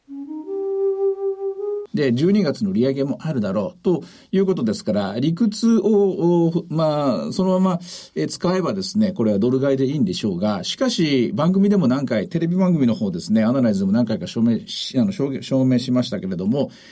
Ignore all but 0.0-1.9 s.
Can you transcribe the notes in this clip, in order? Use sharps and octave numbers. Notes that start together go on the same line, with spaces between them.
C#4
D#4
G4
G#4